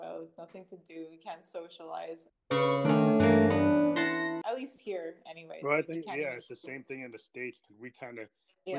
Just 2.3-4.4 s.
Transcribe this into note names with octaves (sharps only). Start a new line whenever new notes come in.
C#3 B4 C#6
D#3 A3 C#4 D4
G2 E3 A#3
B3 D4
E4 F#5 A5 C6 A#6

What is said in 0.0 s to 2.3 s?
out, nothing to do. You can't socialize.